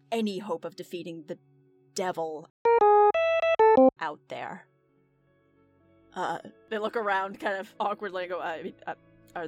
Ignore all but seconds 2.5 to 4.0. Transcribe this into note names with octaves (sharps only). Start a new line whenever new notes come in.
A#4
G#4
E5
E5
A4
C4